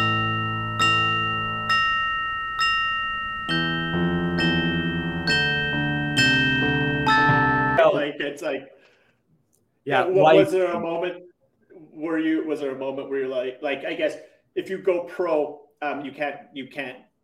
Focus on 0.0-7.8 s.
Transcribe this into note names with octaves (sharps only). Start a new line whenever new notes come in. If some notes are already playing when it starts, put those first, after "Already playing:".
Already playing: A1 A2 E6 A#6 F7
A1 A2 E6 A#6 F7
E6 A#6 F7
E6 A#6 F7
E2 E3 G6 A#6 E7 G7
F2 F3
E2 E3 G6 A#6 E7 G7
D2 D3 G6 A#6 E7 G7
D2 D3
C2 C3 G6 A#6 E7 G7
D2 D3
C3 A5 E6 A6
D3
C2 C3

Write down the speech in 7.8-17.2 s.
Felt, like it's like yeah. was there a moment where you was there a moment where you're like like I guess if you go pro, um, you can't you can't